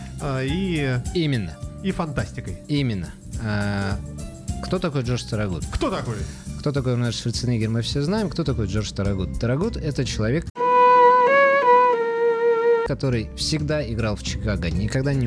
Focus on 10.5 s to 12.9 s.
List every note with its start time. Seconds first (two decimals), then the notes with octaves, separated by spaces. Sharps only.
10.61 B4
11.30 C#5
11.65 B4
12.00 A#4